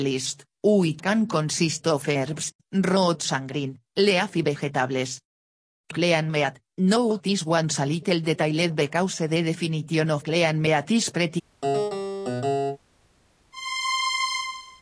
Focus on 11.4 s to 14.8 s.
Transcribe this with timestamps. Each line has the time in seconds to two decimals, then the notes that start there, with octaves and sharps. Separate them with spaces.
11.63 C#3
11.75 G#3
11.91 G3
12.26 B2
12.43 C#3
13.51 C6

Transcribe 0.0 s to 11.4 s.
list, we can consist of herbs, roots and green, leafy vegetables. Clean meat, notice once a little detailed because the definition of clean meat is pretty